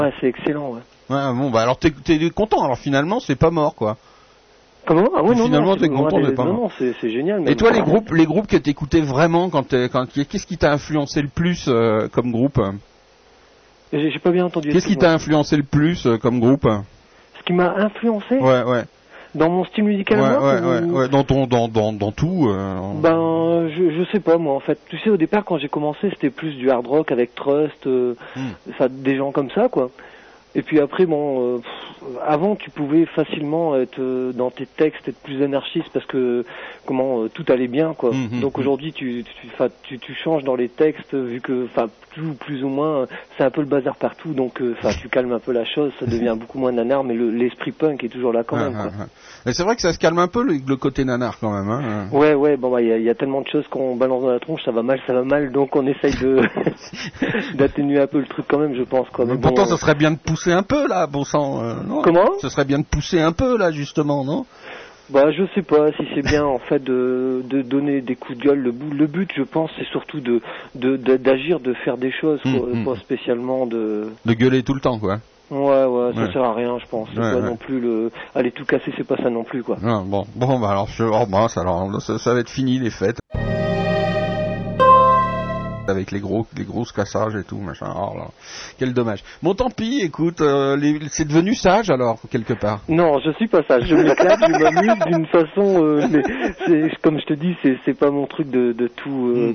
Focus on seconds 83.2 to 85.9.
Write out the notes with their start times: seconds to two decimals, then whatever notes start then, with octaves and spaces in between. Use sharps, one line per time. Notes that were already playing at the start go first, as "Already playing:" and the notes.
83.34 D1 F3 G4 D#5
84.80 C5 E5